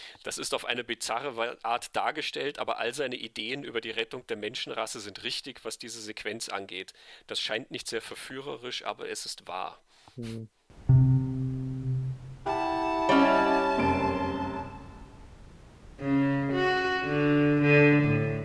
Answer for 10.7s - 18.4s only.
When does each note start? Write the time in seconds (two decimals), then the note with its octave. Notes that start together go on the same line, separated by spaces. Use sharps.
10.89 C3
12.46 E4 G4 F#5 A5
13.09 G3 C#4 C#5 D#5 E5
13.77 F1 F#2 C6 D7
16.00 C#3
16.53 F#4
17.05 D3
17.62 D3
18.04 A2